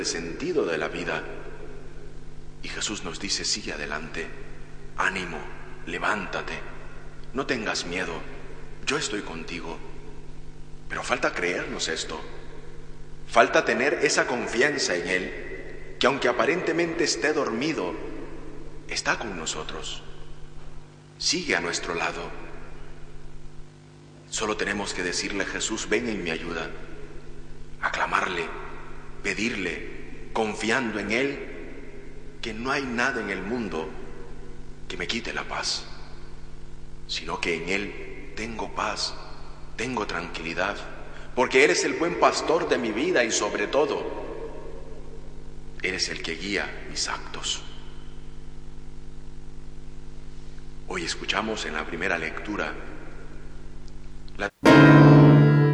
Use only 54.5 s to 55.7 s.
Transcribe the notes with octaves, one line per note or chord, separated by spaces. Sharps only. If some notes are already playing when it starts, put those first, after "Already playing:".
A1 D3 C4 D#4 E4 A#4 C5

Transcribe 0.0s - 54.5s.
sentido de la vida. Y Jesús nos dice, sigue adelante, ánimo, levántate, no tengas miedo, yo estoy contigo. Pero falta creernos esto, falta tener esa confianza en Él, que aunque aparentemente esté dormido, está con nosotros, sigue a nuestro lado Solo tenemos que decirle, Jesús, ven en mi ayuda, aclamarle, pedirle, confiando en Él, que no hay nada en el mundo que me quite la paz, sino que en Él tengo paz, tengo tranquilidad, porque eres el buen pastor de mi vida y sobre todo, eres el que guía mis actos. Hoy escuchamos en la primera lectura la